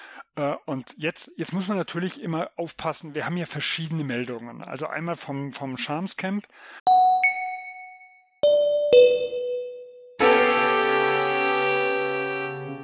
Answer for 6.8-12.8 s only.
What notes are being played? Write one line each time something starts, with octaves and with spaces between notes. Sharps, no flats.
F#5
C#7
D5
B4
C#3 B3 C#4 G4 A4